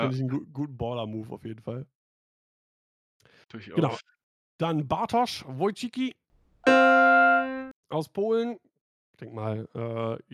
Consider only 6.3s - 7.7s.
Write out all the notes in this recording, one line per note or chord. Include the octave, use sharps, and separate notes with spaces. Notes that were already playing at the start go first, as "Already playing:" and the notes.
C4 F5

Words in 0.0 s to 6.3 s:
find ich einen gu guten Baller-Move auf jeden Fall. Durchaus. Genau. Dann Bartosz Wojcicki